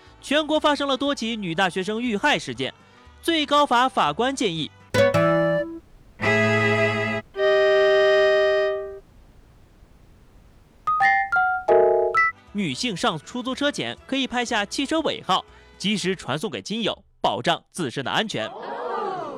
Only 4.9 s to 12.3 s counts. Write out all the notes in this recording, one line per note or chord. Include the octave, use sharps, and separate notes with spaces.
B3 C#5
E3 D5
A2 G#4 E5
G4 D#5
D#6
G5 A6 A#6 C7
F#5 F6
F#4 A4 A#4 D#5 E5 G#5
E6 B6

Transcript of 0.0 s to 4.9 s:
全国发生了多起女大学生遇害事件，最高法法官建议。